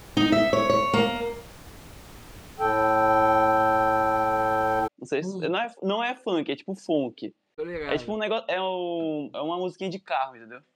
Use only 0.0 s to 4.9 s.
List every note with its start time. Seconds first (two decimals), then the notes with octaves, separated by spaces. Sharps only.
0.17 D#4
0.32 E5
0.53 C#5
0.70 C#5
0.93 A#3
2.59 A2 A4 G5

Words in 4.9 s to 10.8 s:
Não sei se. Hum. Não, é, não é funk, é tipo funk. Tô ligado. É tipo um negócio. É, um, é uma musiquinha de carro, entendeu?